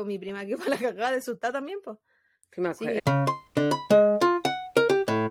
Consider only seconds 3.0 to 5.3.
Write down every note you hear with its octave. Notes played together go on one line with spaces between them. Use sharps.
C#3
C6
D3
B5
G#3
F4
F#5
A#4
G4
A2